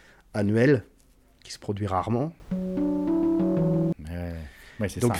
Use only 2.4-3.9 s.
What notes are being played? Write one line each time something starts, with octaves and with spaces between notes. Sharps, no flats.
F#3
D4
E4
E4
F#3
E3
E3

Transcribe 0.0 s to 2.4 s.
annuel qui se produit rarement.